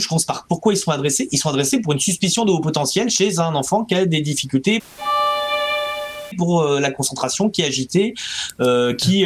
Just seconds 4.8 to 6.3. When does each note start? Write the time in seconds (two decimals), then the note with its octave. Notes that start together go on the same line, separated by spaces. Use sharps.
5.01 D5 G#5 D6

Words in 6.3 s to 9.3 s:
pour euh, la concentration, qui est agité, euh, qui